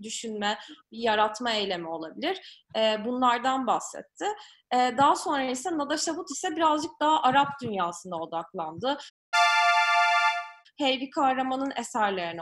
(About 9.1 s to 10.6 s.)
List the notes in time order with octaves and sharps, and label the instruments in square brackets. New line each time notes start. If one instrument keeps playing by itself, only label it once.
[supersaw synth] F5 A5 D6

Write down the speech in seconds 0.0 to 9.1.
düşünme, bir yaratma eylemi olabilir? E, bunlardan bahsetti. E, daha sonra ise Nada Şabut ise birazcık daha Arap dünyasına odaklandı.